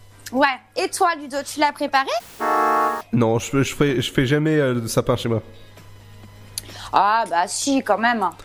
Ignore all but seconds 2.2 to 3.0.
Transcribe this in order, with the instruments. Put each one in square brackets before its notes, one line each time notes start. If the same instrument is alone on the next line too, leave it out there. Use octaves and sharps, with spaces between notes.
[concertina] A#3 D#4 F#4 G#4 A4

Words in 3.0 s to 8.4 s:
Non, je, je, fais, je fais jamais euh, de sapin chez moi. Ah, bah si, quand même.